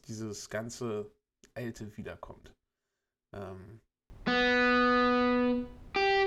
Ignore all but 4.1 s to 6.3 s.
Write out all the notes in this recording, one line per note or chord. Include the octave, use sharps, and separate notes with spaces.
B3
G4